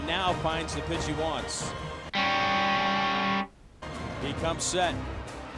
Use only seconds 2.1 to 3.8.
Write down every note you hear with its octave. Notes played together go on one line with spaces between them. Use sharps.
G3 C#4